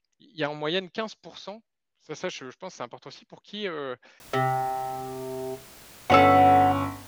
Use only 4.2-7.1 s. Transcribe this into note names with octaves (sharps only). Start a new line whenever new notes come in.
C3
G1 C#4 A4 B4 F#5 E6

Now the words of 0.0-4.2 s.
il y a en moyenne 15%. Ça, ça je, pense que c'est important aussi pour qui euh,